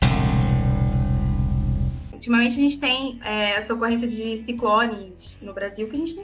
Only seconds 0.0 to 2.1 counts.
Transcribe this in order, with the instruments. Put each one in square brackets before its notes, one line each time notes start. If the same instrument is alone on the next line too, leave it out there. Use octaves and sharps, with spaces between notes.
[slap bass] E1 C2 A2 D3